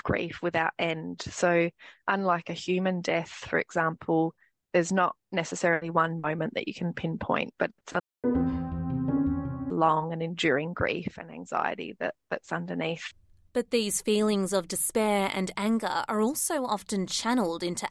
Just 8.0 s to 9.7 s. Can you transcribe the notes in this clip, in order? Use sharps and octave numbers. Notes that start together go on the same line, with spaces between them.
B3
E2 C4
E2
E2
C3
D#3 C#4
E2
C3